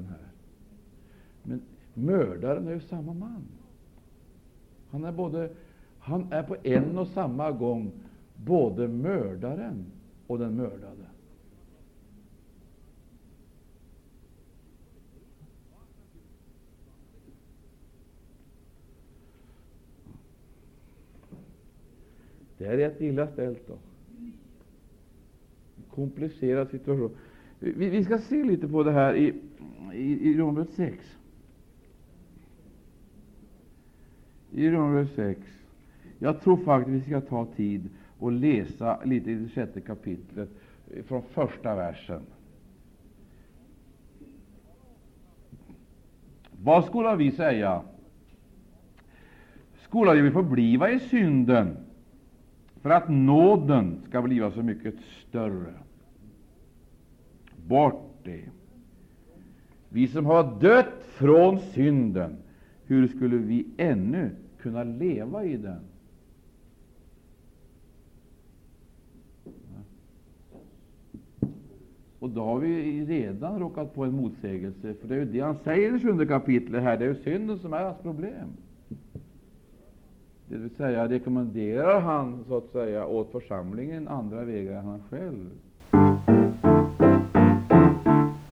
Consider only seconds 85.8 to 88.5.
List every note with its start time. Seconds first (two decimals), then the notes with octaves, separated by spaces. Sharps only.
85.93 G2 D3 G3 D4
86.28 A2 G3 A#3
86.64 F2 D3 A3 E4
87.00 G2 E3 G3 C4 E4
87.35 G2 F3 A#3
87.70 E2 D3 F3 C4 E4
88.06 D3 A3 E4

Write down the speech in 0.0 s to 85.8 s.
här. Men mördaren är ju samma man. Han är, både, han är på en och samma gång både mördaren och den mördade. Det är rätt illa ställt. då. Komplicerad situation. Vi, vi, ska se lite på det här i, i, i Romarbrevet 6. I Romarbrevet 6. Jag tror faktiskt vi ska ta tid och läsa lite i det sjätte kapitlet från första versen. Vad skulle vi säga? Skulle vi förbliva i synden för att nåden ska bliva så mycket större. Bort det. Vi som har dött från synden, hur skulle vi ännu kunna leva i den? Och då har vi redan råkat på en motsägelse, för det är ju det han säger i sjunde kapitlet här, det är ju synden som är hans problem. Det vill säga, rekommenderar han så att säga åt församlingen andra vägar än han själv